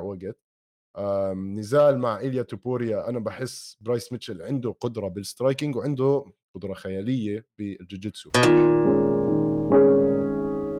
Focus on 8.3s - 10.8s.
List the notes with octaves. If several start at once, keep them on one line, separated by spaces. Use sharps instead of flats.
B2
A#2 D#3
G#3 C#4 G#4
D#3
G#3 C#4 G#4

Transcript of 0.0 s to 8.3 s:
وقت. نزال مع إيليا توبوريا أنا بحس برايس ميتشل عنده قدرة بال striking وعنده قدرة خيالية بالجوجيتسو